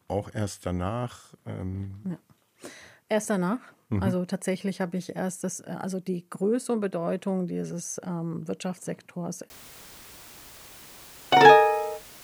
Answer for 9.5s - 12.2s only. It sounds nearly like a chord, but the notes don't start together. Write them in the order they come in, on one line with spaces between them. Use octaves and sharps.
F#5 A#4 A4 G#5 D#5